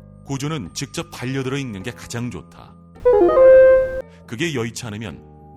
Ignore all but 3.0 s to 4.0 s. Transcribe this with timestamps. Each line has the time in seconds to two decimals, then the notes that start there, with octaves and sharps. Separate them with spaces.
3.05 B4
3.13 G#4
3.21 F4
3.29 D#5
3.36 C5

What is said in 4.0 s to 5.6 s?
그게 여의치 않으면